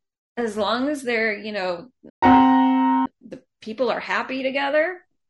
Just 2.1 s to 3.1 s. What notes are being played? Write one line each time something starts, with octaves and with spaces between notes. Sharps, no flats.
C4 F#5 A#5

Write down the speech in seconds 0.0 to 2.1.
as long as they're you know